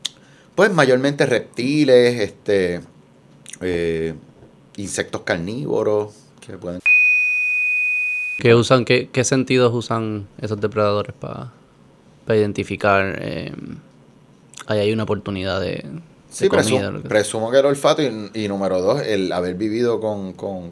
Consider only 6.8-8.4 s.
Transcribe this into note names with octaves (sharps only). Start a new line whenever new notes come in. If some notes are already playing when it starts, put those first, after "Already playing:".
D#7